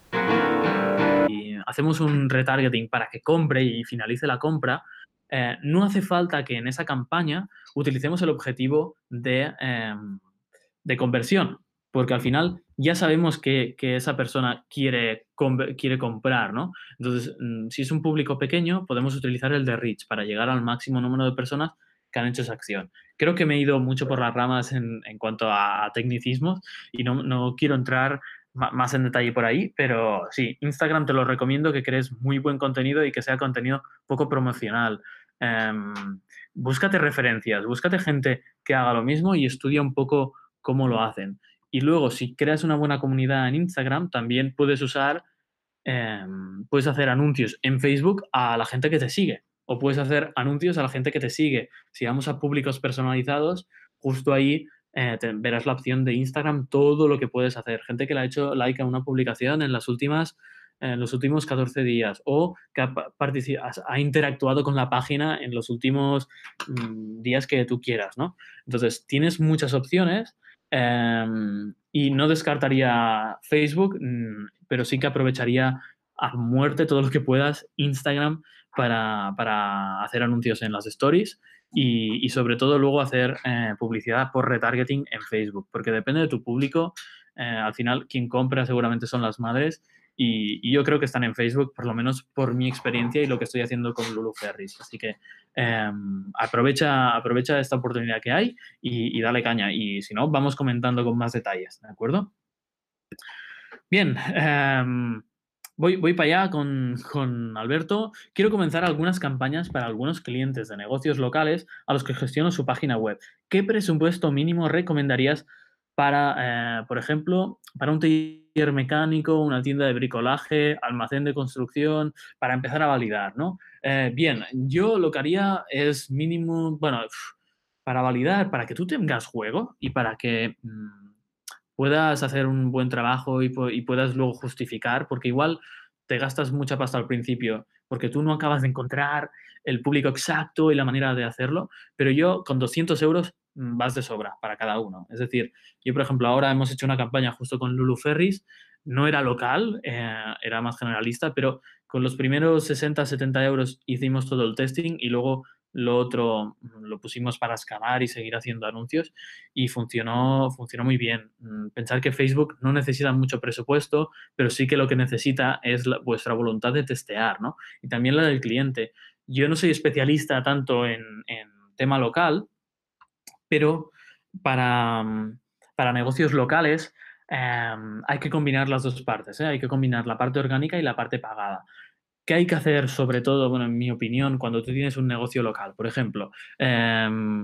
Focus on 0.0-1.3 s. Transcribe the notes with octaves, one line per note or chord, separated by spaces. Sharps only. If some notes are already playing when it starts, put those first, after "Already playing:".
F#3 A#3 C4 G#4 B4 F#5
A2 D3 E3 A#3 F#4
D3 E3 G3
D3 E3 A#3 B3 D4 B4